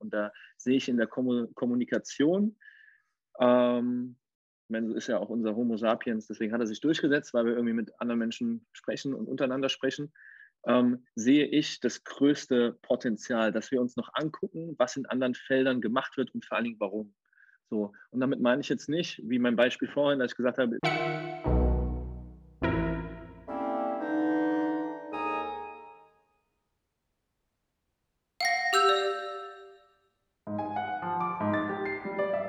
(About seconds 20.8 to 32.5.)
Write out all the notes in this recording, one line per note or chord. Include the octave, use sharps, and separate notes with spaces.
D#3 F4 E5 F#5 C#7
B1 B2 D#3
A1 F2 E4 A#4
G3 A3 A#3 C4 C#4 E4
D3 E3 D4 D#4
D#2 G#3 A4 G#5 A#5 D#6
F5 F#5 A#6
G4 E6 G6 F7
D5
G#2
G#5
F#5
F3
D6
G#2
A6
G4
C7
G3
D5
E5